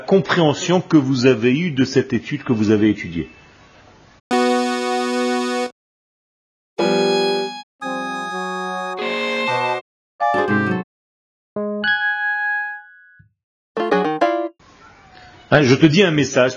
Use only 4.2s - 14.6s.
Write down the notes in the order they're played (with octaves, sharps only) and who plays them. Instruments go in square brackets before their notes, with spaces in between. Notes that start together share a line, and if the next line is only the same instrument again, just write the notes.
[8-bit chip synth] B3 F#4
[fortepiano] F3 G3 B3 [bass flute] G4 [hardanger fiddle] G#5
[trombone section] F3 G3 C4 [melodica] G#5 D#6
[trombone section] F#3 F#4
[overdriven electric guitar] A#3 G#4 [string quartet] C5
[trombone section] B2 [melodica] D#5 F#5 D6 [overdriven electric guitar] A5
[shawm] D5 [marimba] F5 G#5
[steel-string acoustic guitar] D4 G#4 [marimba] F#4 A6 [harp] A4 C5
[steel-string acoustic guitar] G#2 [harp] C3 C4 [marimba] C#4 D#4 G#4 [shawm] G4
[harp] F#3 A4
[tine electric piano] G#3
[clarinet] G#5 [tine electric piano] F#6 G#6
[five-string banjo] A3 F4
F#3 D4 F#4 G#4
D#3
E4 F4 D5 F5